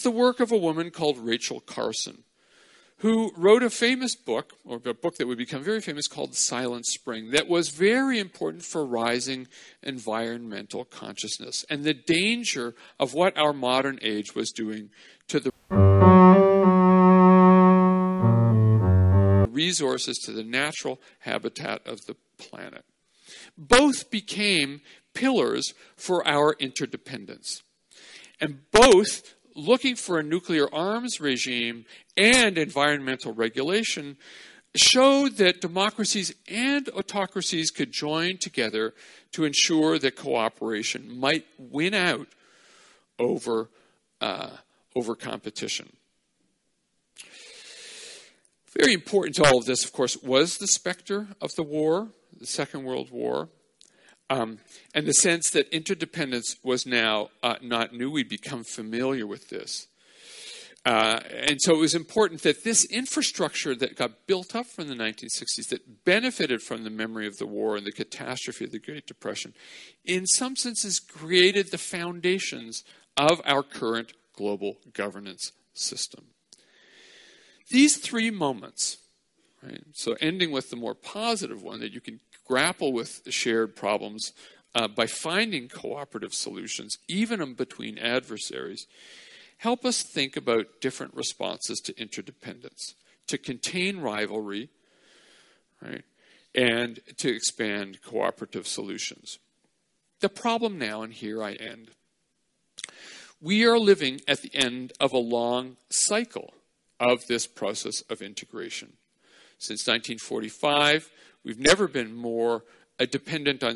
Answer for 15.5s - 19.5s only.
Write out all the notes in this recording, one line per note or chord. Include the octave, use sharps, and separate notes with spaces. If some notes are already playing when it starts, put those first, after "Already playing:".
G2
F#3
G3
F#3
A#2
A2
F#2
G2